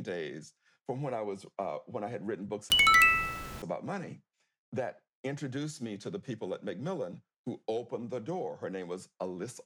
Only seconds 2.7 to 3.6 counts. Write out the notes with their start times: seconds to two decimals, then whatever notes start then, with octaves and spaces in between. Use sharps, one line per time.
2.72 F#7
2.79 C#7
2.87 E6
2.94 B6
3.02 E7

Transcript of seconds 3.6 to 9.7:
about money, that introduced me to the people at Macmillan who opened the door. Her name was Alyssa,